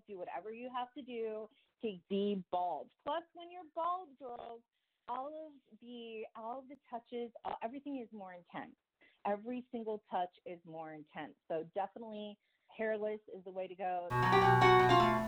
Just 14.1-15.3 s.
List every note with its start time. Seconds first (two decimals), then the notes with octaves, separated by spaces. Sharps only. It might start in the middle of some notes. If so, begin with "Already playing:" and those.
Already playing: B2
14.22 F#3
14.32 G4 G5
14.42 B2
14.61 F#3 F#4 F#5
14.79 B2
14.89 F4 F5
15.00 A3